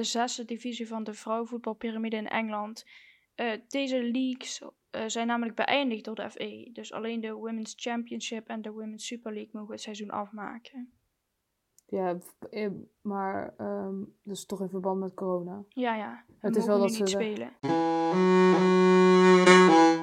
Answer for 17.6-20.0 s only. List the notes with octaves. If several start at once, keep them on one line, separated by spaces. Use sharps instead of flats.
C#3
E3
F#3
E3
F#3
F#3
E3